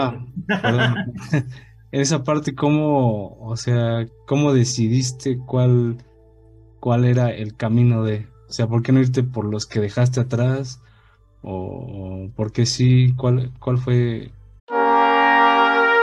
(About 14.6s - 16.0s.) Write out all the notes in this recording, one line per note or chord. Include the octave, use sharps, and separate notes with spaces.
A#3 C#4 G4 A#4